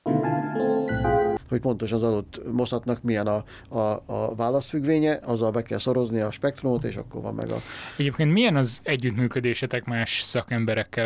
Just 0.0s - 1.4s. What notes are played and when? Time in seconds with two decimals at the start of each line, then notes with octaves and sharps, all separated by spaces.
0.06 B2 D3 D#3 A3 E4 F4
0.23 F5 G#5 A5
0.55 A3 C4
0.88 B1 A2 F#6 B6
1.04 F4 G#4 G5